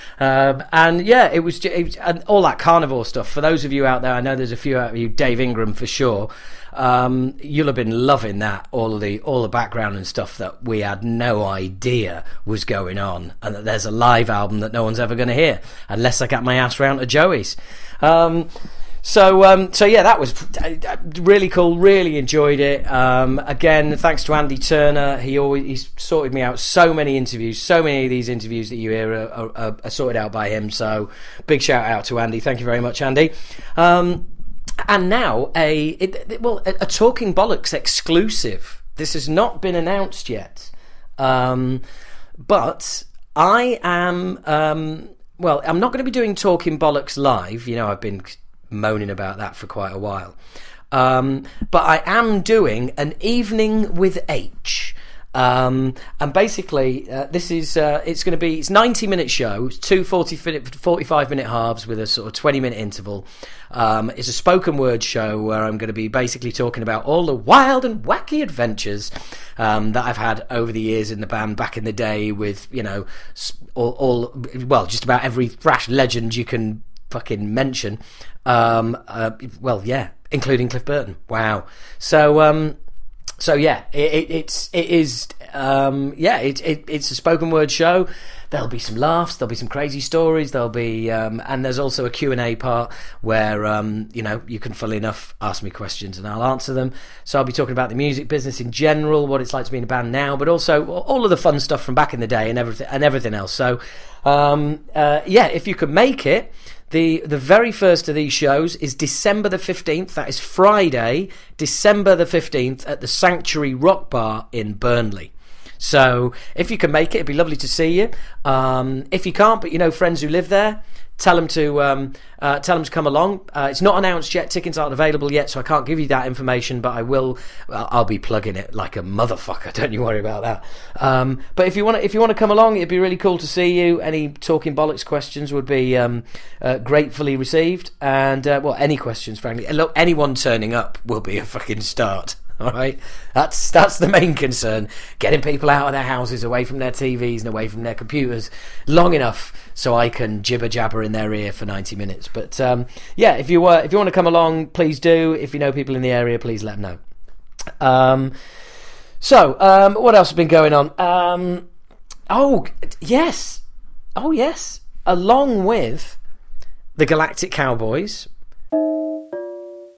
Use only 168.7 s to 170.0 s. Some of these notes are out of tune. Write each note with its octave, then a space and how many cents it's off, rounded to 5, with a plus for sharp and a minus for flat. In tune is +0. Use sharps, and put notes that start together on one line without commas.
D#4 +0 C#5 -45 E5 -45
F4 +15 D5 -25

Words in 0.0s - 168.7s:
Um, and yeah, it was, it was and all that carnivore stuff. For those of you out there, I know there's a few out of you, Dave Ingram for sure. um, you'll have been loving that all the all the background and stuff that we had no idea was going on, and that there's a live album that no one's ever going to hear unless I get my ass round to Joey's. Um, so, um, so yeah, that was really cool. Really enjoyed it. Um, again, thanks to Andy Turner. He always he's sorted me out so many interviews. So many of these interviews that you hear are, are, are sorted out by him. So, big shout out to Andy. Thank you very much, Andy. Um, and now a it, it, well a, a, talking bollocks exclusive. This has not been announced yet, um, but I am. Um, well, I'm not going to be doing talking bollocks live. You know, I've been moaning about that for quite a while. Um, but I am doing an evening with H. Um, and basically, uh, this is uh, it's going to be it's 90 minute show, two 40 minute, 45 minute halves with a sort of 20 minute interval. Um, it's a spoken word show where I'm going to be basically talking about all the wild and wacky adventures um, that I've had over the years in the band back in the day with you know all, all well just about every thrash legend you can fucking mention. Um, uh, well, yeah, including Cliff Burton. Wow. So, um, so yeah, it, it, it's it is um, yeah, it, it, it's a spoken word show. There'll be some laughs, there'll be some crazy stories, there'll be um, and there's also a Q and A part where um, you know you can, fully enough, ask me questions and I'll answer them. So I'll be talking about the music business in general, what it's like to be in a band now, but also all of the fun stuff from back in the day and everything and everything else. So um, uh, yeah, if you could make it the the very first of these shows is December the 15th. That is Friday, December the 15th at the Sanctuary Rock Bar in Burnley. So if you can make it, it'd be lovely to see you. Um, if you can't, but you know friends who live there, tell them to um, uh, tell them to come along. Uh, it's not announced yet; tickets aren't available yet, so I can't give you that information. But I will. I'll be plugging it like a motherfucker. Don't you worry about that. Um, but if you want, if you want to come along, it'd be really cool to see you. Any talking bollocks questions would be um, uh, gratefully received, and uh, well, any questions, frankly. Look, anyone turning up will be a fucking start. All right, that's that's the main concern: getting people out of their houses, away from their TVs, and away from their computers, long enough so I can jibber jabber in their ear for ninety minutes. But um, yeah, if you uh, if you want to come along, please do. If you know people in the area, please let them know. Um, so um, what else has been going on? Um, oh yes, oh yes, along with the Galactic Cowboys,